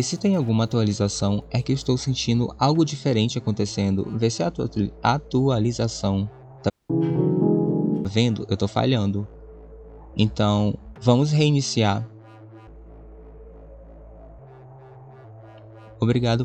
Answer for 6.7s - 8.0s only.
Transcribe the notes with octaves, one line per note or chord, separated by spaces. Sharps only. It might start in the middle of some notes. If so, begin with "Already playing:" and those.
C#3 E3
E3
D3 F#3
E3 G#3
D3 F#3
A3